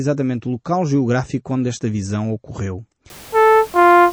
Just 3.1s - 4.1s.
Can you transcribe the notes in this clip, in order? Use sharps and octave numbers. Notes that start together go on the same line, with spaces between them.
A4
F4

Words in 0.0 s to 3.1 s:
exatamente o local geográfico onde esta visão ocorreu.